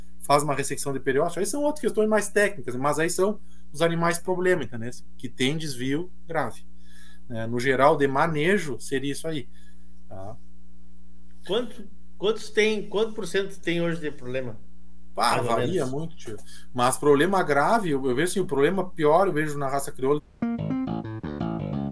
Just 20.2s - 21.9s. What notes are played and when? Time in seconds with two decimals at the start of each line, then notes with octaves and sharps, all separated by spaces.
20.42 A#3
20.58 G#1
20.70 C4
20.87 A1
21.04 A2
21.23 D2
21.40 A1
21.59 G1
21.72 C#2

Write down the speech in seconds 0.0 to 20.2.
faz uma ressecção de periósteo, aí são outras questões mais técnicas, mas aí são os animais problema, entendeu? Que tem desvio grave. Né? No geral, de manejo, seria isso aí. Tá? Quanto, quantos tem, quanto por cento tem hoje de problema? Ah, varia muito, tio. Mas problema grave, eu, eu vejo assim, o problema pior, eu vejo na raça crioula